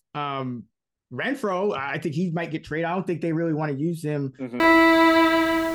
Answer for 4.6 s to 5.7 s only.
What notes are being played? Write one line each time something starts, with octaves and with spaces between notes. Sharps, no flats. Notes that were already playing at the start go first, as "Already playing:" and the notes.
Already playing: E4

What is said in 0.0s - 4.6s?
Um, Renfrow, I think he might get traded. I don't think they really want to use him. Mm-hmm.